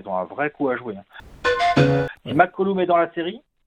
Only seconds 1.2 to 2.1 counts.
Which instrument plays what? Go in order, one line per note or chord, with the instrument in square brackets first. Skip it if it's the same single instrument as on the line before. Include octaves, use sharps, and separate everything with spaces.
[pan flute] B4 [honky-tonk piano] C6 F#6 A6
[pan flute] F5
[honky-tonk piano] E2 C#3 [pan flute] B4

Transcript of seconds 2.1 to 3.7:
Si McCollum est dans la série,